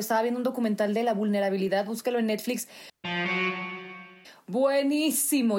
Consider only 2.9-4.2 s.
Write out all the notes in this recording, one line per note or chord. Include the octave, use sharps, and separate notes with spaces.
F3
F#3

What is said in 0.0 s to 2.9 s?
Estaba viendo un documental de la vulnerabilidad, búsquelo en Netflix,